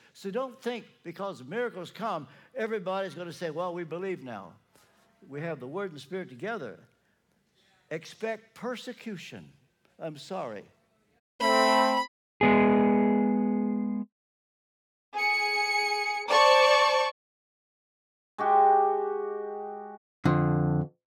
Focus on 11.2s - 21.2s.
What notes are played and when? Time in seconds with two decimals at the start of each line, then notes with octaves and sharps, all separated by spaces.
11.41 A3 C4 B5
12.41 G#3 B3 G#4
15.14 G#4 C#7
16.29 C5 D5 A5 C#6
18.38 G#3 F#4 G4
20.25 F2 D3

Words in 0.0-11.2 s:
So don't think because miracles come, everybody's going to say, well, we believe now. We have the Word and Spirit together. Expect persecution. I'm sorry.